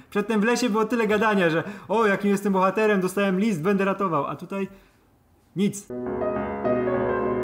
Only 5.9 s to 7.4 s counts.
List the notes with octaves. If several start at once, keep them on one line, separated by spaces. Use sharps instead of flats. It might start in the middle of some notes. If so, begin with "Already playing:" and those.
Already playing: B2
C#2
D#5
C#2
B2 D#5
C#5
C#2
C5
B2